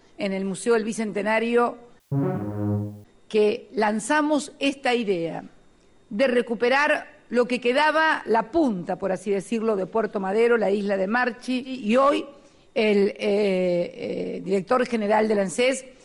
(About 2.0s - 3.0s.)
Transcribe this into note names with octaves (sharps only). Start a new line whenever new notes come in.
C#3
F#3
G#2
G#2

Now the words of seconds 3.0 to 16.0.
que lanzamos esta idea de recuperar lo que quedaba, la punta, por así decirlo, de Puerto Madero, la isla de Marchi, y hoy el eh, eh, director general del ANSES